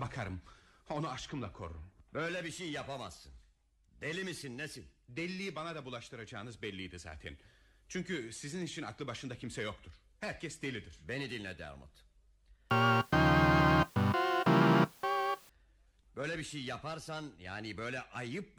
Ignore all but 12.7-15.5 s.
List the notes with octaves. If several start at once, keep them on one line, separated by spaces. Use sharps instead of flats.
A#2 G4 C#5 F6
D#2 C#3 F3 D#4 G5 C6
G2 B2
F4 F#4 C5
C#3 E3 F3 G3 A#3
G4 C#5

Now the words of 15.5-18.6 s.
Böyle bir şey yaparsan yani böyle ayıp